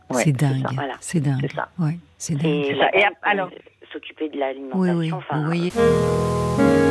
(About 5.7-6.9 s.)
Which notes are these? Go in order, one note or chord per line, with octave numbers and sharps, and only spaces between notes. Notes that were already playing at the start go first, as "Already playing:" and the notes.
E2 B2 G#3 A#3
F#2 D#3 G#3 A#3 C#4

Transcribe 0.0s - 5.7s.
Ouais, c'est c'est dingue. ça, voilà. C'est dingue. C'est ça. Ouais, c'est dingue. Et C'est la ça. Et dame, alors- s'occuper de l'alimentation, Oui, oui, enfin, vous voyez.